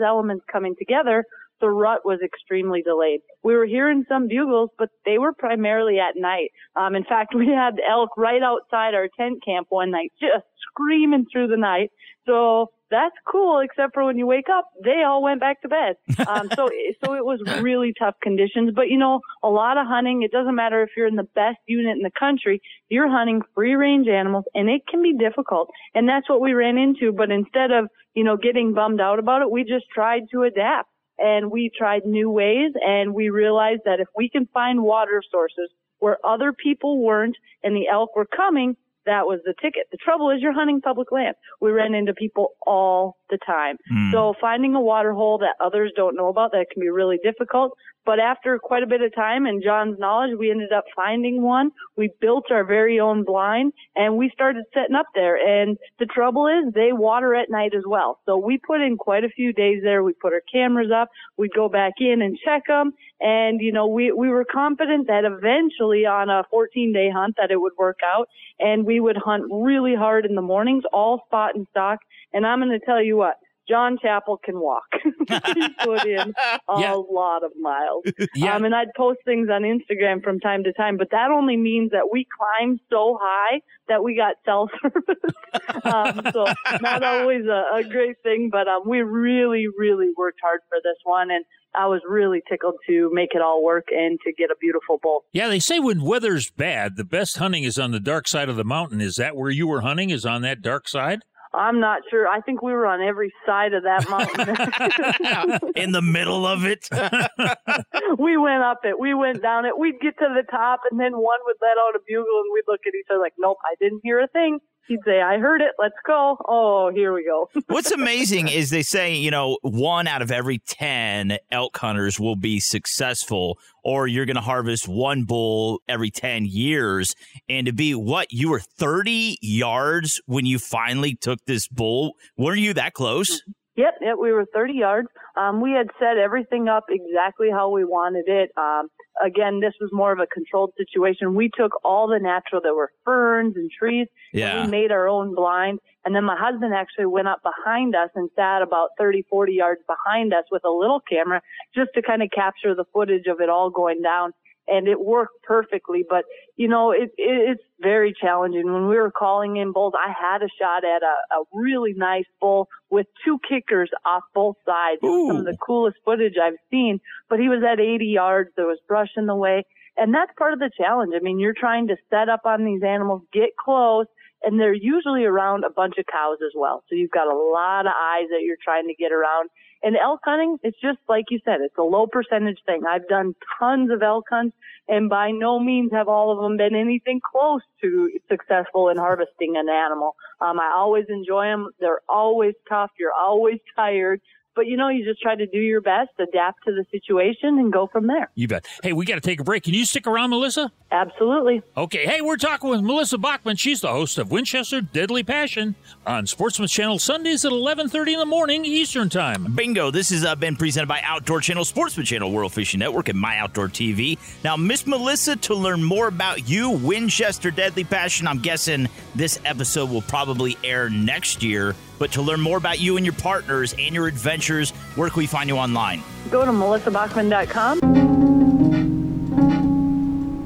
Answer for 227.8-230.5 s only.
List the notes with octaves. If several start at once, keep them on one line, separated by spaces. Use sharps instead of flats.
F2 C#3 C4
C#4
C4
C#4
C4
F2 C3 D#3 D#4
C4
F#2 D#3 C#4
C#4
C#4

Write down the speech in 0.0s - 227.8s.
elements coming together, the rut was extremely delayed. We were hearing some bugles, but they were primarily at night. Um, in fact, we had elk right outside our tent camp one night, just screaming through the night. So that's cool, except for when you wake up, they all went back to bed. Um, so, so it was really tough conditions. But you know, a lot of hunting, it doesn't matter if you're in the best unit in the country, you're hunting free range animals and it can be difficult. And that's what we ran into. But instead of, you know, getting bummed out about it, we just tried to adapt and we tried new ways and we realized that if we can find water sources where other people weren't and the elk were coming, that was the ticket. The trouble is you're hunting public land. We ran into people all the time. Hmm. So finding a water hole that others don't know about, that can be really difficult. But after quite a bit of time and John's knowledge, we ended up finding one. We built our very own blind and we started setting up there. And the trouble is they water at night as well. So we put in quite a few days there. We put our cameras up. We'd go back in and check them. And, you know, we, we were confident that eventually on a 14 day hunt that it would work out. And we would hunt really hard in the mornings, all spot and stock. And I'm going to tell you what, John Chappell can walk. he put in a Yeah. lot of miles. Yeah. Um, and I'd post things on Instagram from time to time, but that only means that we climbed so high that we got cell service. um, so not always a, a great thing, but um, we really, really worked hard for this one, and I was really tickled to make it all work and to get a beautiful bull. Yeah, they say when weather's bad, the best hunting is on the dark side of the mountain. Is that where you were hunting? Is on that dark side? I'm not sure. I think we were on every side of that mountain. in the middle of it. we went up it. We went down it. We'd get to the top, and then one would let out a bugle, and we'd look at each other like, "Nope, I didn't hear a thing." He'd say, "I heard it. Let's go." Oh, here we go. What's amazing is they say, you know, one out of every 10 elk hunters will be successful, or you're going to harvest one bull every 10 years. And to be what? You were 30 yards when you finally took this bull. weren't you that close? Yep, yep, we were 30 yards. Um, we had set everything up exactly how we wanted it. Um, again, this was more of a controlled situation. We took all the natural, there were ferns and trees. Yeah. And we made our own blind. And then my husband actually went up behind us and sat about 30, 40 yards behind us with a little camera just to kind of capture the footage of it all going down. And it worked perfectly, but you know, it, it it's very challenging. When we were calling in bulls, I had a shot at a, a really nice bull with two kickers off both sides. It was some of the coolest footage I've seen, but he was at 80 yards. There was brush in the way. And that's part of the challenge. I mean, you're trying to set up on these animals, get close, and they're usually around a bunch of cows as well. So you've got a lot of eyes that you're trying to get around. And elk hunting, it's just like you said, it's a low percentage thing. I've done tons of elk hunts and by no means have all of them been anything close to successful in harvesting an animal. Um, I always enjoy them. They're always tough. You're always tired. But you know, you just try to do your best, adapt to the situation, and go from there. You bet. Hey, we got to take a break. Can you stick around, Melissa? Absolutely. Okay. Hey, we're talking with Melissa Bachman. She's the host of Winchester Deadly Passion on Sportsman's Channel Sundays at 11:30 in the morning Eastern Time. Bingo. This has uh, been presented by Outdoor Channel, Sportsman Channel, World Fishing Network, and My Outdoor TV. Now, Miss Melissa, to learn more about you, Winchester Deadly Passion, I'm guessing this episode will probably air next year. But to learn more about you and your partners and your adventures, where can we find you online? Go to melissabachman.com